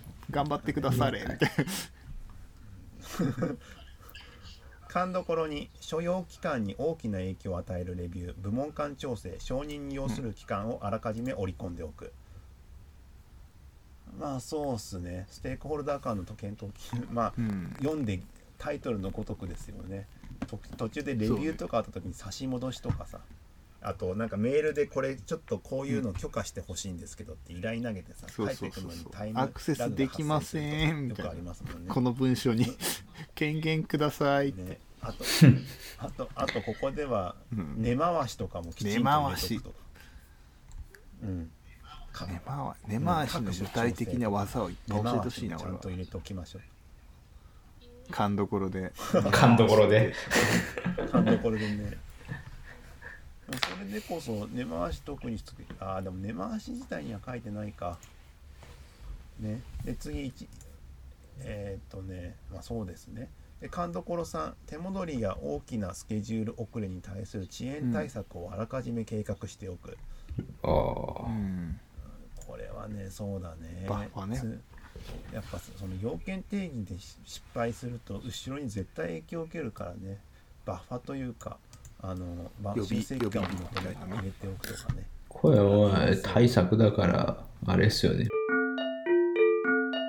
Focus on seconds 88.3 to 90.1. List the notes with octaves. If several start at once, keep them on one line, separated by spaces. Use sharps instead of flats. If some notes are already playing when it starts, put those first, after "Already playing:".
Already playing: A4
C4
E5
F4
A4
C4
E5